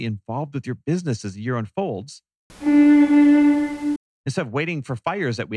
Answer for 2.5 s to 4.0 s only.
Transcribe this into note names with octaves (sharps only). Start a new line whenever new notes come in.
D4
D4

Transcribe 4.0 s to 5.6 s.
instead of waiting for fires that we